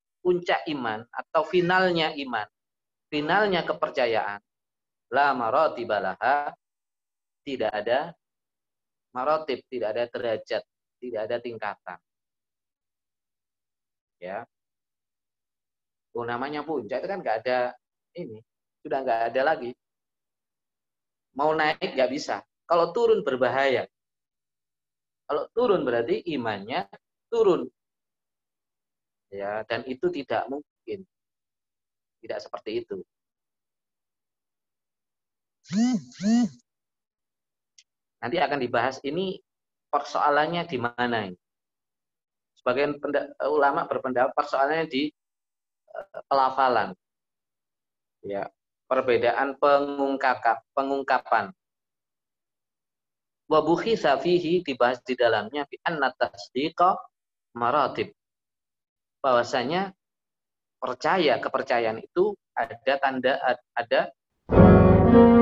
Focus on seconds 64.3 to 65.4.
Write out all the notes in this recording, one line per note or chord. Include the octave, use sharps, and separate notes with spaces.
G#1 E2 G#2 F#3
A#3 C4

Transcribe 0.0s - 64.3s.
puncak iman atau finalnya iman, finalnya kepercayaan, la maratiba laha, tidak ada marotib, tidak ada derajat, tidak ada tingkatan. Ya. Oh, namanya puncak itu kan nggak ada ini, sudah nggak ada lagi. Mau naik nggak bisa. Kalau turun berbahaya. Kalau turun berarti imannya turun. Ya, dan itu tidak mungkin. Tidak seperti itu. Nanti akan dibahas ini persoalannya di mana ini. Sebagian ulama berpendapat persoalannya di uh, pelafalan. Ya, perbedaan pengungkapan, pengungkapan wa bukhisa fihi dibahas di dalamnya fi anna tasdiqa maratib. Bahwasanya percaya kepercayaan itu ada tanda ada